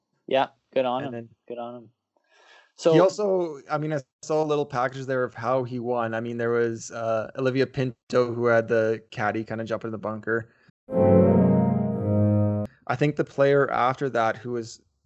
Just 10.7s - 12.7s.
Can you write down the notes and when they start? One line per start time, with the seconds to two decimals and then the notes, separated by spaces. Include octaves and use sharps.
10.92 G2 C#3 E3 F#3 A3 C4
11.23 C3 G#3 A#3
11.95 G#2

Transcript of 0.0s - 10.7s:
Yeah, good on and him. then Good on him. So he also, I mean, I saw a little package there of how he won. I mean, there was uh, Oliva Pinto who had the caddy kind of jump in the bunker.